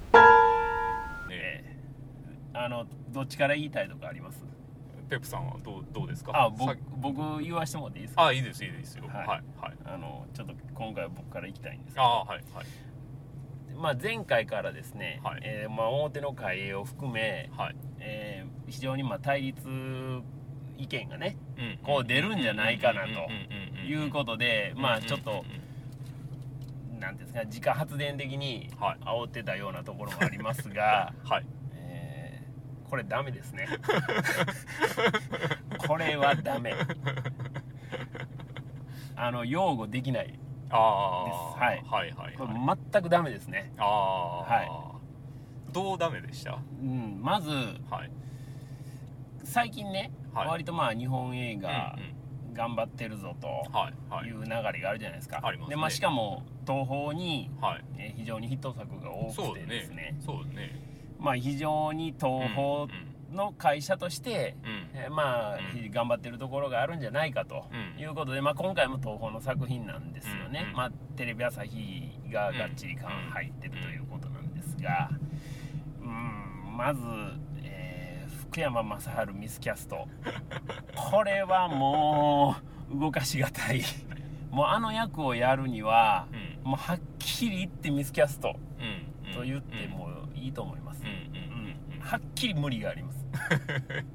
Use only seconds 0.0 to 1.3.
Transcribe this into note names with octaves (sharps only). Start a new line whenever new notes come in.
A#4 A5 B5 F6 G#6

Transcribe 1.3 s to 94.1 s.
えーあのどっちから言いたいとかあります？ペプさんはどうどうですか？あさ僕僕言わしてもらっていいですか？あ、いいです、いいですよ。ははいい。はい。あのちょっと今回は僕から行きたいんですけああ、はい。はい。ど、まあ、前回からですね、はいえーまあ、表の会を含め、はい。えー非常にまあ対立意見がねうんこう出るんじゃないかなとということでまあちょっとなんていうんですか自家発電的にはい煽ってたようなところもありますが、はい。えーこれダメですねこれはダメあの擁護できないああ。です。はい。はいはいはい。全くダメですね。ああ。はどうダメでした？うん。まずはい。最近ね、はい。割とまあ日本映画うんうん。頑張ってるぞとはいはい。いう流れがあるじゃないですか、ありますね。でまあ、しかも東宝に、はい。えー非常にヒット作が多くてですね。そうですね。まあ非常に東宝の会社として、うん。うんえーまあ、うん。頑張ってるところがあるんじゃないかとうん。いうことで、まあ、今回も東宝の作品なんですよね、うんまあ、テレビ朝日ががっちり感入ってるということなんですが、うん、まず、えー福山雅治ミスキャスト。これはもう動かしがたい。もうあの役をやるには、うん。もうはっきり言ってミスキャストうん。と言ってもいいと思います、うんはっきり無理があります